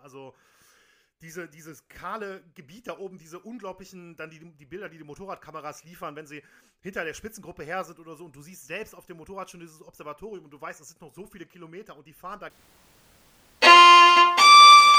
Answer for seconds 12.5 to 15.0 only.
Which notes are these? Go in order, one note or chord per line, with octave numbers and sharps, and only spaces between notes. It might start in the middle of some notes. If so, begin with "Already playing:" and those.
F4
D6